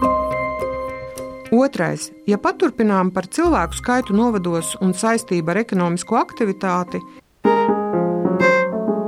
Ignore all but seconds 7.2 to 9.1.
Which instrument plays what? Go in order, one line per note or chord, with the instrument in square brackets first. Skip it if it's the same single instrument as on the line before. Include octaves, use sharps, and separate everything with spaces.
[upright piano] G#3 [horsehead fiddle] A#4
[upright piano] G#3
F3
F#3
[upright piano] F#3 [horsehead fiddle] C5
[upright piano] A3
G#3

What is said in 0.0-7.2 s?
Otrais, ja paturpinām par cilvēku skaitu novados un saistību ar ekonomisko aktivitāti,